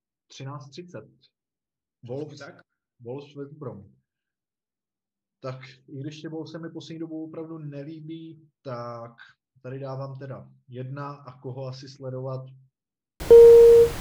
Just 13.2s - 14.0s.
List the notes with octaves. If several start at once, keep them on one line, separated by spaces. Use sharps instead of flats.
A#4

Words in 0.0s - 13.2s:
13.30. Wolves, tak? Wolves West Brom. Tak i když tě se mi poslední dobou opravdu nelíbí, tak tady dávám teda jedna a koho asi sledovat